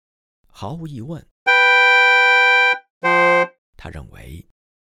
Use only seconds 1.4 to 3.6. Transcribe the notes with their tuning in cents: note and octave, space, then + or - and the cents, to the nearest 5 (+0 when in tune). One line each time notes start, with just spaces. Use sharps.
B4 +0 G5 +0
F3 +0 C5 +0 G5 -45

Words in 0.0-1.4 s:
毫无疑问，